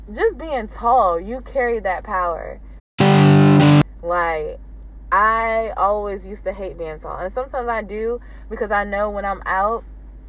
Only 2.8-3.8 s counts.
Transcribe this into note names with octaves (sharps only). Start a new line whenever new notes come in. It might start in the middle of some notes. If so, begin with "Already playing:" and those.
D3 G3 D4 G4
D3 G3 D4 G4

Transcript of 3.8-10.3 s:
Like I always used to hate being tall, and sometimes I do because I know when I'm out,